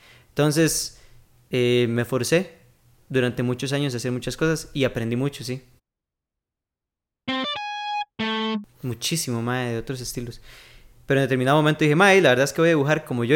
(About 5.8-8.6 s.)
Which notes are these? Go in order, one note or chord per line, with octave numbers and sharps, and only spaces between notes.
C4
D5
G#5
A3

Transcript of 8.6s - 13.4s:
Muchísimo, mae, de otros estilos. Pero en determinado momento dije, May, la verdad es que voy a dibujar como yo